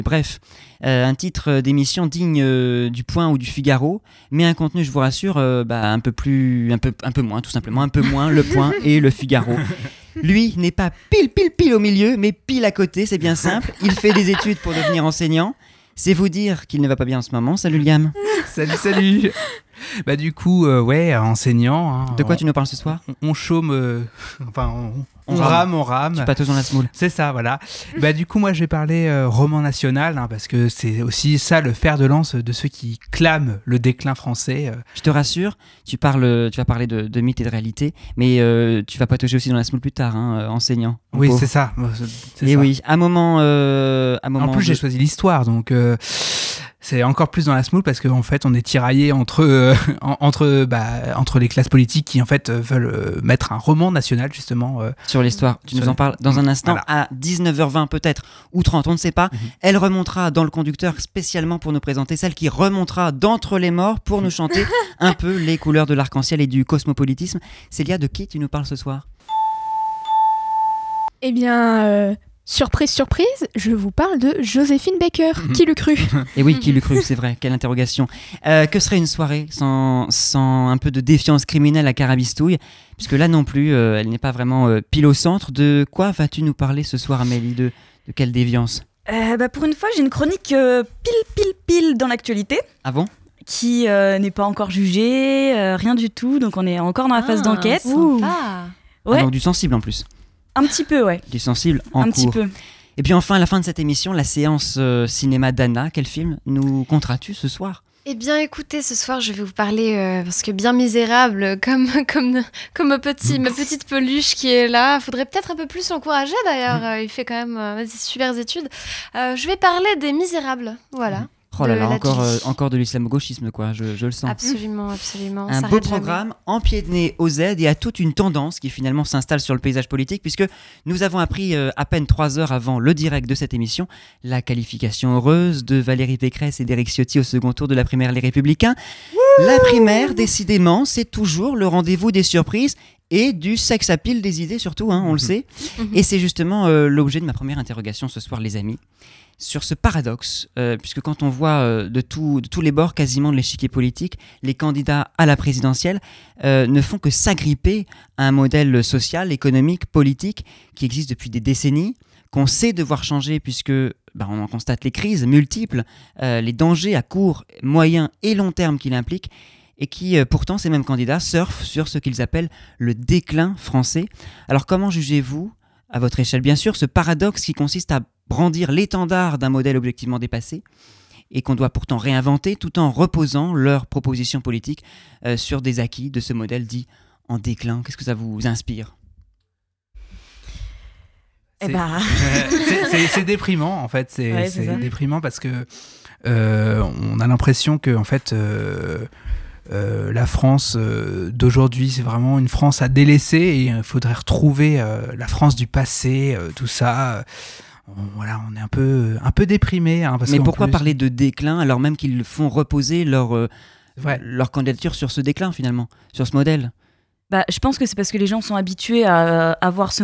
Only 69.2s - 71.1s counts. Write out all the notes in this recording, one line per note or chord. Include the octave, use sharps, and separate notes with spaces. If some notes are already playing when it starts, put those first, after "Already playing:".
A5
A5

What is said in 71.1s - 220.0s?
Eh bien, euh, surprise, surprise, je vous parle de Joséphine Baker. Mhm. Qui l'eût cru Et oui, qui l'eût cru, c'est vrai, quelle interrogation. Euh, que serait une soirée sans, sans un peu de défiance criminelle à Carabistouille? Puisque là non plus, euh, elle n'est pas vraiment euh, pile au centre. De quoi vas-tu nous parler ce soir, Amélie? De, de quelle déviance? Euh, bah, pour une fois, j'ai une chronique euh, pile, pile, pile dans l'actualité, Ah bon? Qui euh, n'est pas encore jugée, euh, rien du tout, donc on est encore dans la phase d'enquête. Ah, Ah, Ouais, donc du sensible en plus. Un petit peu, ouais. Du sensible en un cours. petit peu. Et puis enfin, à la fin de cette émission, la séance euh, cinéma d'Anna. Quel film nous compteras-tu ce soir? Eh bien, écoutez, ce soir, je vais vous parler, euh, parce que bien misérable, comme, comme, comme ma, petit, ma petite peluche qui est là, faudrait peut-être un peu plus l'encourager d'ailleurs, euh, il fait quand même euh, des super études. Euh, je vais parler des misérables, voilà. Oh là De là, encore, euh, encore de l'islamo-gauchisme, quoi, je, je le sens. Absolument, absolument. Un ça beau arrête jamais. programme empiété au Z et à toute une tendance qui finalement s'installe sur le paysage politique puisque nous avons appris euh, à peine trois heures avant le direct de cette émission la qualification heureuse de Valérie Pécresse et d'Éric Ciotti au second tour de la primaire Les Républicains. la primaire, décidément, c'est toujours le rendez-vous des surprises et du sex appeal des idées surtout, hein, on le sait. Et c'est justement euh, l'objet de ma première interrogation ce soir, les amis, sur ce paradoxe, euh, puisque quand on voit euh, de, tous les bords quasiment de l'échiquier politique, les candidats à la présidentielle euh, ne font que s'agripper à un modèle social, économique, politique qui existe depuis des décennies, qu'on sait devoir changer puisque bah, on en constate les crises multiples, les dangers à court, moyen et long terme qu'il implique, et qui pourtant ces mêmes candidats surfent sur ce qu'ils appellent le déclin français. Alors comment jugez-vous, à votre échelle bien sûr, ce paradoxe qui consiste à brandir l'étendard d'un modèle objectivement dépassé et qu'on doit pourtant réinventer tout en reposant leurs propositions politiques euh, sur des acquis de ce modèle dit en déclin Qu'est-ce que ça vous inspire? Eh C'est- bah. c'est- c'est c'est déprimant en fait, c'est Ouais, c'est c'est ça. déprimant parce que euh, on a l'impression que en fait euh, euh, la France euh, d'aujourd'hui c'est vraiment une France à délaisser et il faudrait retrouver euh, la France du passé, euh, tout ça. On- voilà, on est un peu un peu déprimé. hein, parce Mais pourquoi plus- parler de déclin alors même qu'ils font reposer leur, euh, Ouais. leur candidature sur ce déclin finalement, sur ce modèle? Bah, je pense que c'est parce que les gens sont habitués à, à voir ce